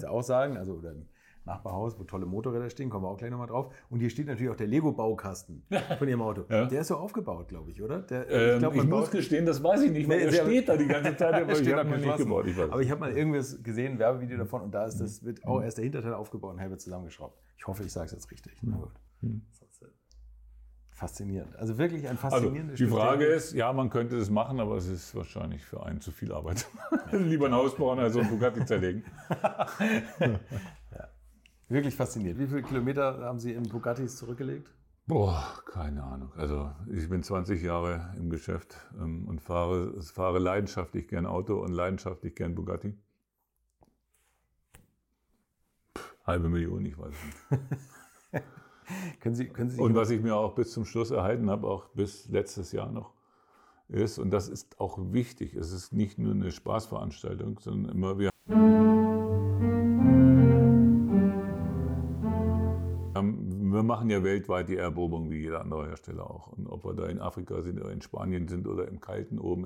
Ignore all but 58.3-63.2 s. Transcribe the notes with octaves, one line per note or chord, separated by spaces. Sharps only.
G2 A3
G2
A#3
F2 C3 C4
A#3
G2
G3
E2 C3
F2 C3 A3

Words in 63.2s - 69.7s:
haben, wir machen ja weltweit die Erprobung wie jeder andere Hersteller auch. Und ob wir da in Afrika sind oder in Spanien sind oder im Kalten oben